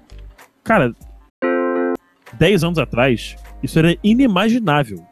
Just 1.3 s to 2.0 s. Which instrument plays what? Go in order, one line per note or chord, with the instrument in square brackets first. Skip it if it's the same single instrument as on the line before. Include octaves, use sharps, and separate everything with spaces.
[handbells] C4 F4 A4 C5
C4 F4 A4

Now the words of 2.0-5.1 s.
10 anos atrás, isso era inimaginável.